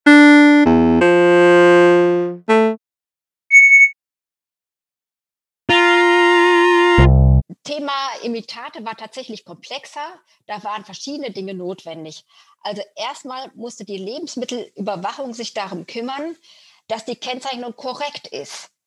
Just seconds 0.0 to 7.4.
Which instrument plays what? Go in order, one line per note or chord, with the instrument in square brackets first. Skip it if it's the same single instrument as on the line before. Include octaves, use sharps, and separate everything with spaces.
[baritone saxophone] D4
E2
F3
A3
[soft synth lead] C#7
[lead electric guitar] F4 [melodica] A#5
[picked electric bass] C2